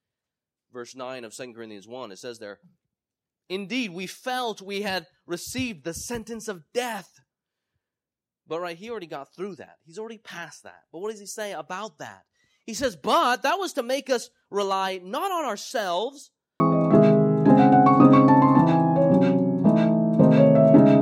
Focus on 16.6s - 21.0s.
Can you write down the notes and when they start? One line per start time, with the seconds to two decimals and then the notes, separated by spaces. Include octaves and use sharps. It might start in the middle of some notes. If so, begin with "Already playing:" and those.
Already playing: E3 G#3 C4 C#6 D#6
16.72 D#5
16.90 C3 D#3 G#3 E5
17.45 C#3 G#3 C4 G#5
17.59 F#5
17.72 F#5
17.86 C#6
18.00 C#3 G#3 C4 D#4 D#6
18.13 C#6
18.28 A5
18.42 C6
18.54 E3 C4 D#4 A5
18.69 G#5
18.96 C#5
19.10 C3 F#3 C#4
19.64 E3 A3 D#4
20.19 C3 D#3 A3 D#4 C5
20.37 C#5
20.55 E5
20.74 C#3 G#3 D#4 E5